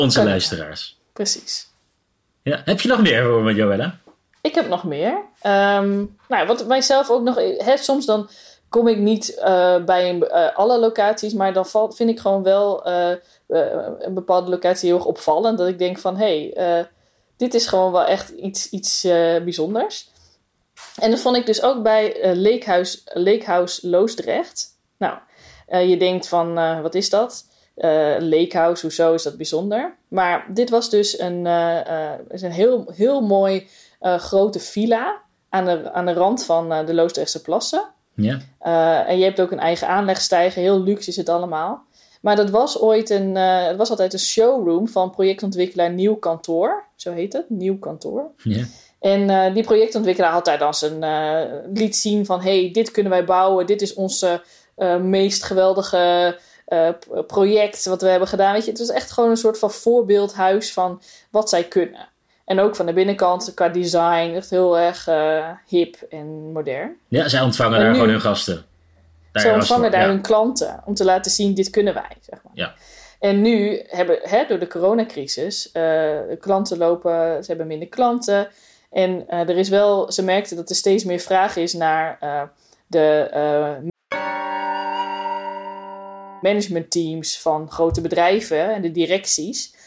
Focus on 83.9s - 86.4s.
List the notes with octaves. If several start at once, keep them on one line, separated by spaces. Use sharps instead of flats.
G3 D4 C#5 A#5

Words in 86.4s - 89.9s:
managementteams van grote bedrijven en de directies.